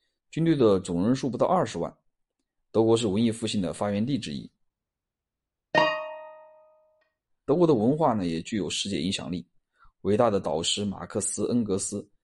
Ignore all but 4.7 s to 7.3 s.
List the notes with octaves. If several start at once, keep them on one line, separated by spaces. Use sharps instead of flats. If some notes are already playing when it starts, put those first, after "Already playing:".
D#5 A#5